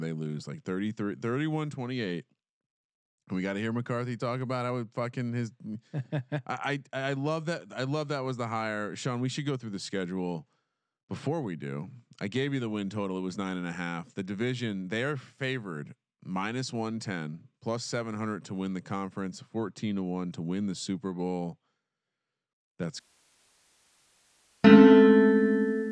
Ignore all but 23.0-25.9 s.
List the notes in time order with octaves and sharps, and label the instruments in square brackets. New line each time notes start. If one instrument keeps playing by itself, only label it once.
[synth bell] G#3 C4 C#4 [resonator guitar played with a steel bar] A3